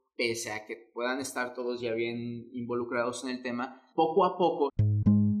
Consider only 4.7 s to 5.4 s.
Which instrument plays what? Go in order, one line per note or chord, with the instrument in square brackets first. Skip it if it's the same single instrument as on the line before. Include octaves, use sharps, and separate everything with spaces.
[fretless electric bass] G#2
G#2 G#3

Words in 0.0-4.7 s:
pese a que puedan estar todos ya bien involucrados en el tema, poco a poco